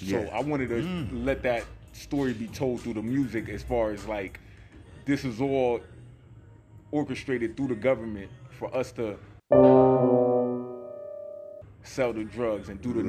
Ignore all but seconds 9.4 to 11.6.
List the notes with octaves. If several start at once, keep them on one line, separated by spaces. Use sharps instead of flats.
C3 D5
D#5
B2